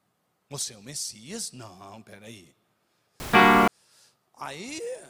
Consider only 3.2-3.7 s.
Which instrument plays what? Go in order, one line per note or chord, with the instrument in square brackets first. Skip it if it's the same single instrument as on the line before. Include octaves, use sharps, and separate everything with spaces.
[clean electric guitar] G3 A#3 D4 F#4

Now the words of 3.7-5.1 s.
Aí,